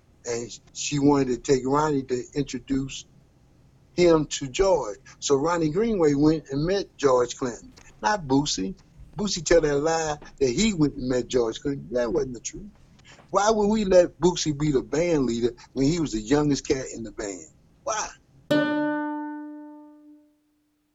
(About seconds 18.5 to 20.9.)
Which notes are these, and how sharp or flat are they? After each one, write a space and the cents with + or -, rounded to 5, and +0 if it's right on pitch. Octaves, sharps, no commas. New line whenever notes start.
D4 +30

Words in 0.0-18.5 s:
and she wanted to take Ronnie to introduce him to George. So Ronnie Greenway went and met George Clinton, not Boosie. Boosie tell that lie that he went and met George Clinton. That wasn't the truth. Why would we let Boosie be the band leader when he was the youngest cat in the band? Why?